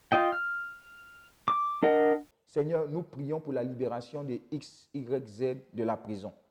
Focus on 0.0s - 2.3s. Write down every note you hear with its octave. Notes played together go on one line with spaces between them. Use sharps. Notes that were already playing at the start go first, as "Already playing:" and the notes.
F4 D#5 G5
F6
D6
D4 A#4 D#5 F#5